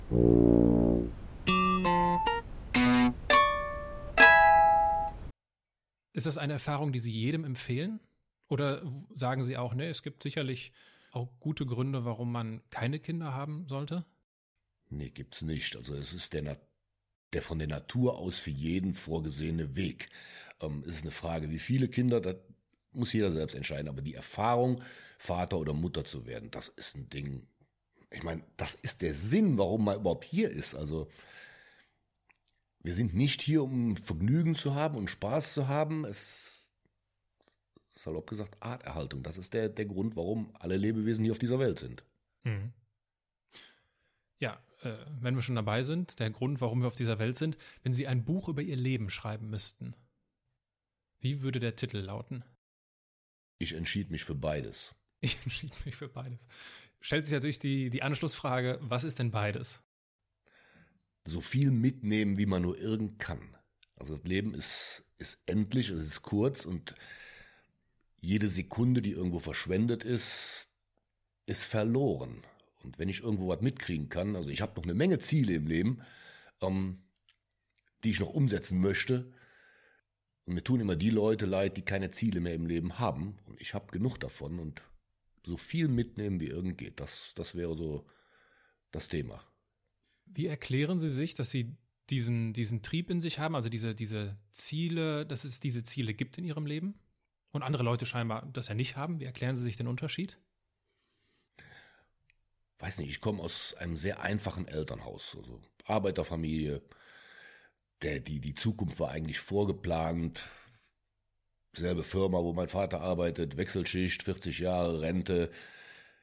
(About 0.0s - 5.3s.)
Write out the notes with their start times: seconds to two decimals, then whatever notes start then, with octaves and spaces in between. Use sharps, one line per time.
0.12 A#1
1.48 F#3 D6
1.85 F3 F4 C5 A5
2.27 A#4
2.76 B2
3.30 D5 C#6
4.18 E5 G#5 B5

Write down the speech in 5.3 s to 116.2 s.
ist das eine Erfahrung, die Sie jedem empfehlen? Oder sagen Sie auch, ne, es gibt sicherlich auch gute Gründe, warum man keine Kinder haben sollte? Nee, gibt's nicht. Also es ist der, der von der Natur aus für jeden vorgesehene Weg. Ähm, es ist eine Frage, wie viele Kinder, das muss jeder selbst entscheiden. Aber die Erfahrung, Vater oder Mutter zu werden, das ist ein Ding. Ich meine, das ist der Sinn, warum man überhaupt hier ist. Also wir sind nicht hier, um Vergnügen zu haben und Spaß zu haben. Es salopp gesagt Arterhaltung. Das ist der, der Grund, warum alle Lebewesen hier auf dieser Welt sind. Mhm. Ja, äh, wenn wir schon dabei sind, der Grund, warum wir auf dieser Welt sind, wenn Sie ein Buch über Ihr Leben schreiben müssten, wie würde der Titel lauten? Ich entschied mich für beides. Ich entschied mich für beides. Stellt sich natürlich die, die Anschlussfrage, was ist denn beides? So viel mitnehmen, wie man nur irgend kann. Also das Leben ist, ist endlich, es ist kurz und jede Sekunde, die irgendwo verschwendet ist, ist verloren. Und wenn ich irgendwo was mitkriegen kann, also ich habe noch eine Menge Ziele im Leben, ähm, die ich noch umsetzen möchte. Und mir tun immer die Leute leid, die keine Ziele mehr im Leben haben. Und ich habe genug davon und so viel mitnehmen, wie irgend geht. Das, das wäre so das Thema. Wie erklären Sie sich, dass Sie diesen, diesen Trieb in sich haben, also diese, diese Ziele, dass es diese Ziele gibt in Ihrem Leben? Und andere Leute scheinbar das ja nicht haben. Wie erklären Sie sich den Unterschied? Weiß nicht, ich komme aus einem sehr einfachen Elternhaus, also Arbeiterfamilie. Der, die, die Zukunft war eigentlich vorgeplant. Selbe Firma, wo mein Vater arbeitet, Wechselschicht, 40 Jahre, Rente.